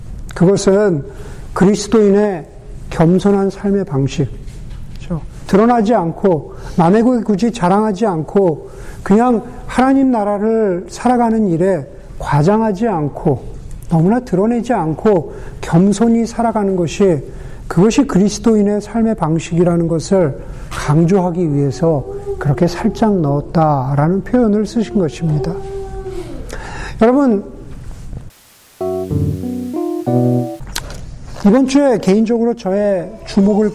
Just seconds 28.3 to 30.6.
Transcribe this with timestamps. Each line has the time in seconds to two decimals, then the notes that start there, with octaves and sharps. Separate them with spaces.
28.81 F#2 F#4 E5
29.11 F2 G#2 D3
29.43 B3
29.74 D#4 F4
30.07 B2 E4 D5 F#5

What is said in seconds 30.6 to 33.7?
이번 주에 개인적으로 저의 주목을